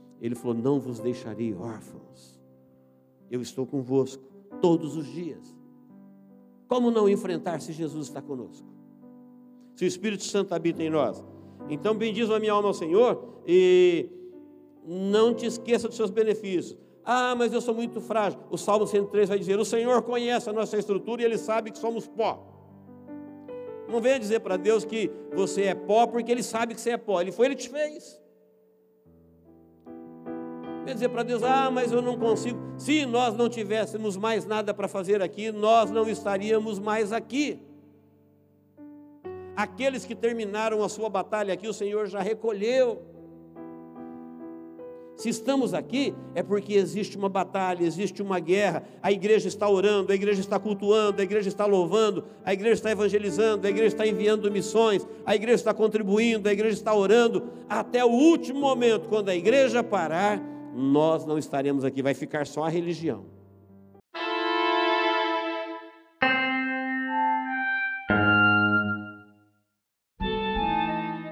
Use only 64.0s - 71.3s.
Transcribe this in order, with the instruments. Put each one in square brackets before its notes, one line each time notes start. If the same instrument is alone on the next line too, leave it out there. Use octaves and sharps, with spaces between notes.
[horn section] E4 [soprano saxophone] F4 [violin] A4
[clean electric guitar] C4
[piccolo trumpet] A5
G5
[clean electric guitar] G#2 [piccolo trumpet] F6
[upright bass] E3 G3 [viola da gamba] B3 F#4 A4 [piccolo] A5
[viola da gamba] E3 D#4 [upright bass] A3 E4 [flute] G#5
[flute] D#5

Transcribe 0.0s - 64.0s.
ele falou: "Não vos deixarei órfãos". eu estou convosco todos os dias. Como não enfrentar se Jesus está conosco? Se o Espírito Santo habita em nós. Então bendiz a minha alma ao Senhor e não te esqueça dos seus benefícios. Ah, mas eu sou muito frágil. O Salmo 103 vai dizer: O Senhor conhece a nossa estrutura e Ele sabe que somos pó. Não venha dizer para Deus que você é pó, porque Ele sabe que você é pó. Ele foi, Ele te fez. Venha dizer para Deus: Ah, mas eu não consigo. Se nós não tivéssemos mais nada para fazer aqui, nós não estaríamos mais aqui. Aqueles que terminaram a sua batalha aqui, o Senhor já recolheu. Se estamos aqui, é porque existe uma batalha, existe uma guerra. A igreja está orando, a igreja está cultuando, a igreja está louvando, a igreja está evangelizando, a igreja está enviando missões, a igreja está contribuindo, a igreja está orando. Até o último momento, quando a igreja parar, nós não estaremos aqui, vai ficar só a religião,